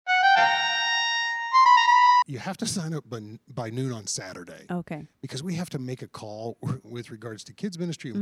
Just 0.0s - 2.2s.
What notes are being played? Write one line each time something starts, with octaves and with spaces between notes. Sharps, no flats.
F#5
G5
F5 G5 A#5
C6
B5
A#5
B5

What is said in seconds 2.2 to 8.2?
You have to sign up by, by noon on Saturday Okay. because we have to make a call with regards to kids ministry Mm-hmm.